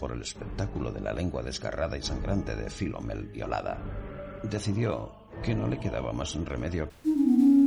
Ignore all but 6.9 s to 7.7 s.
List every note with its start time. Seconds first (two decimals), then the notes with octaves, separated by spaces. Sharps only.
7.05 D#4
7.17 C#4
7.27 B3
7.38 C#4